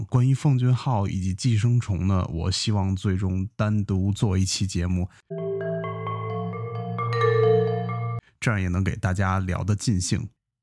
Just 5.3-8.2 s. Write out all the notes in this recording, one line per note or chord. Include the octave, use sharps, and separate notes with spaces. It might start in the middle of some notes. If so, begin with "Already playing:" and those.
Already playing: E3 G4
A2
E3
A2
A2
F3
A#2
F3
A#2
A#4
A#2 A4
F3
F3
A#2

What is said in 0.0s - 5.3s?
关于奉俊昊以及寄生虫呢，我希望最终单独做一期节目，